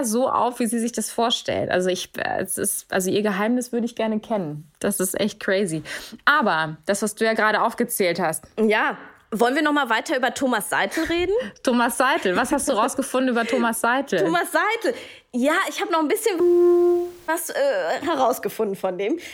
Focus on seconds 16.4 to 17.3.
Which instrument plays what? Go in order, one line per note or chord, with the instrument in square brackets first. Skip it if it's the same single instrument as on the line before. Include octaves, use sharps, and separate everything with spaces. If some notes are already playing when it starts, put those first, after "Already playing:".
Already playing: [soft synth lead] F4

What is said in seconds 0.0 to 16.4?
so auf, wie sie sich das vorstellt. Also ich, es ist, also ihr Geheimnis würde ich gerne kennen. Das ist echt crazy. Aber das, was du ja gerade aufgezählt hast. Ja. Wollen wir noch mal weiter über Thomas Seitel reden? Thomas Seitel, was hast du rausgefunden über Thomas Seitel? Thomas Seitel, ja, ich habe noch ein bisschen